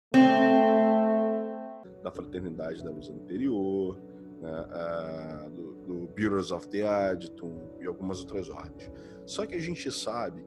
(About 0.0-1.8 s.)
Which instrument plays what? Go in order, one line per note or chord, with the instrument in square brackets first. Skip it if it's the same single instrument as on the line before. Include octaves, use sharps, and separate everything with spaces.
[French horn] A3 [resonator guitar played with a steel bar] C4